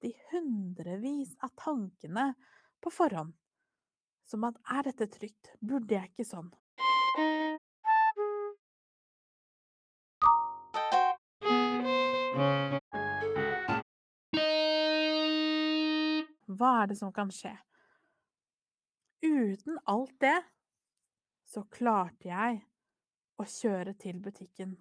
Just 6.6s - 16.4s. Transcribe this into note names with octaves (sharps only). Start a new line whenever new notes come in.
C6
D#4
A5
G#4
A#5 D6 D#6
A4 D#5 G5
F#4 C5 G5
B3 G#4
C5
C#3 C#4
G1 G#3 G#5 G#6
A4
C#2 F#4
F#5
C#2 A#2 C#3 F4 A5
D#4 D#5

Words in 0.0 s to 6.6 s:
de hundrevis av tankene på forhånd. Som at er dette trygt, burde jeg ikke sånn,